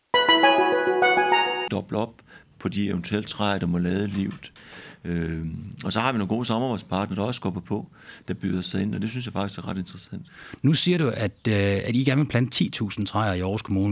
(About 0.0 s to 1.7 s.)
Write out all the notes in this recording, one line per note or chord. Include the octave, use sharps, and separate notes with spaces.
B4 B5
E4 B5
C#5 G#5
F#4
B4
F#4
B4 F#5
F#4 G#5
F#4 A#5
B4